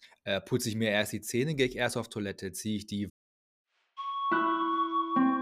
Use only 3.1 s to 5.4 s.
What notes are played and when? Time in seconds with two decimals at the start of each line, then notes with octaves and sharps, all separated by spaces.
3.97 C#6
4.31 E4 F#6
5.16 C4